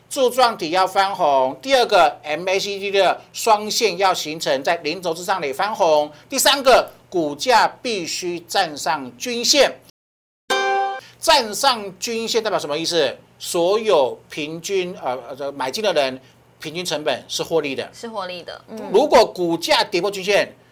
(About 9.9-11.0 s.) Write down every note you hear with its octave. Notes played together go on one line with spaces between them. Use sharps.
G4 C5